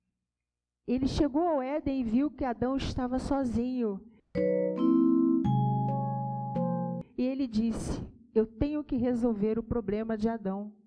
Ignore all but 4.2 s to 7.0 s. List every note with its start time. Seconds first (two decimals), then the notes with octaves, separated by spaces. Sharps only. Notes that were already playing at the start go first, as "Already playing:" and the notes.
4.35 F#3 D#4 B4 C#5
4.76 A#3 C4 E4
5.45 C3 F#3 G#3 G#5
5.88 C#5
6.55 F3 A#3 C5